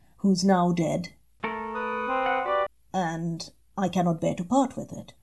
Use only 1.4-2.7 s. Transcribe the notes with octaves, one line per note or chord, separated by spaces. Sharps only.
A3 A4 A#4
B4 D#6
C4
F#5
F#4 G4 B4 D5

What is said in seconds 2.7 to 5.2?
and I cannot bear to part with it.